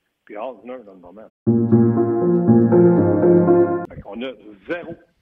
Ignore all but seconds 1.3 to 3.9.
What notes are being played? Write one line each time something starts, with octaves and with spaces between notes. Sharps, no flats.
A#2
A#2
F4
F3
A#2
F3
G#2
F3
F4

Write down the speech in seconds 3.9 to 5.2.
Fait qu'on a zéro